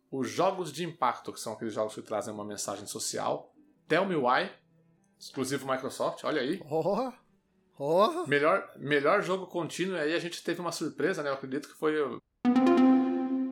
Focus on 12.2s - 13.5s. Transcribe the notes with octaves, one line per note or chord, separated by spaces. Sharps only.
B3
C4
F4
C4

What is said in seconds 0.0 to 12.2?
Os jogos de impacto, que são aqueles jogos que trazem uma mensagem social. Tell Me Why, exclusivo Microsoft, olha aí. Oh, oh. Melhor, melhor jogo contínuo, e aí a gente teve uma surpresa, né? Eu acredito que foi,